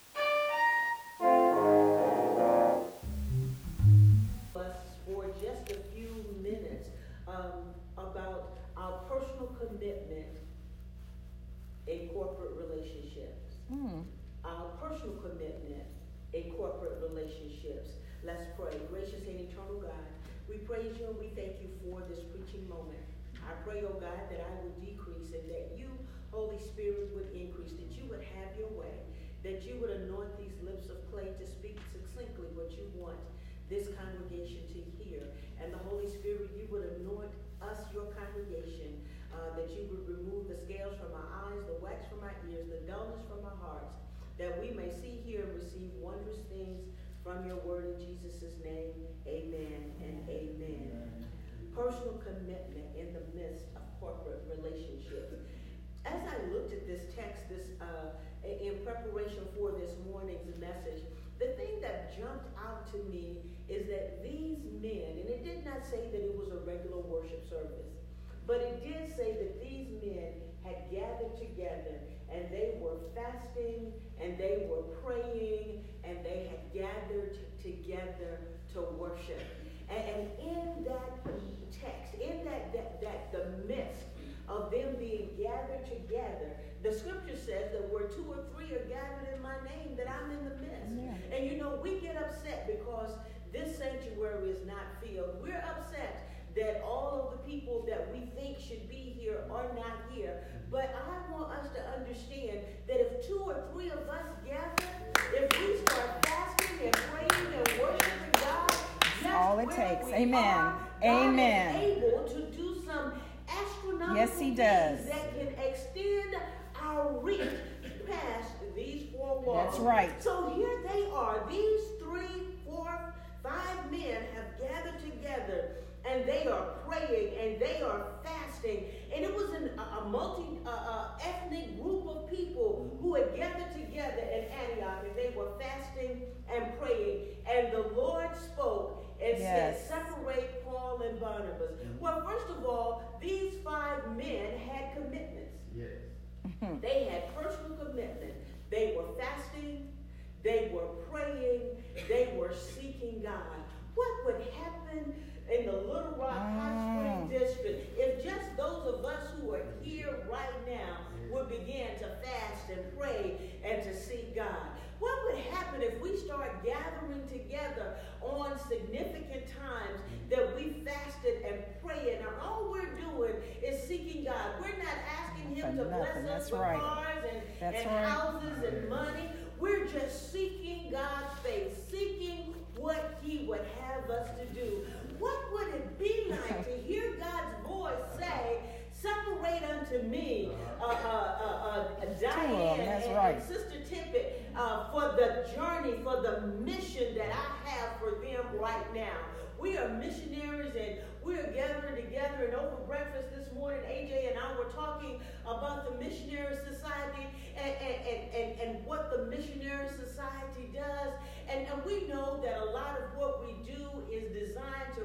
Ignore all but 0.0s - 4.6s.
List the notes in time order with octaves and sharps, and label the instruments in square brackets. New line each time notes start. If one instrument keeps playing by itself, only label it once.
[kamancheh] D5
A#5
[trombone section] A3 C4 F4
G#2 D#3
A1 D2 G#2 B2
B1 F2 A#2
[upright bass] C#2
C3
C#4
E3
G#2
A3
B3